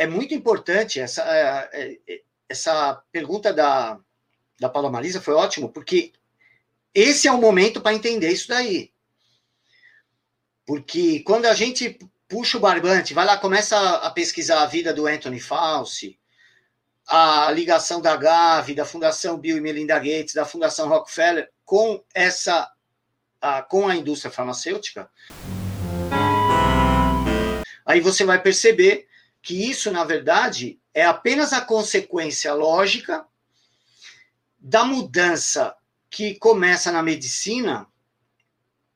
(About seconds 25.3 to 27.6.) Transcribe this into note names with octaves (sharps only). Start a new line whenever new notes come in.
F#1 G2
F2 F3
G#2 D3 G#3 C#4 B5
B1 C3 E3
F2 A2 D#5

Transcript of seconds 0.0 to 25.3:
muito importante essa, é, é, essa pergunta da, da Paula Marisa, foi ótimo, porque esse é o momento para entender isso daí. Porque quando a gente puxa o barbante, vai lá, começa a pesquisar a vida do Anthony Fauci, a ligação da Gavi, da Fundação Bill e Melinda Gates, da Fundação Rockefeller com essa a, com a indústria farmacêutica,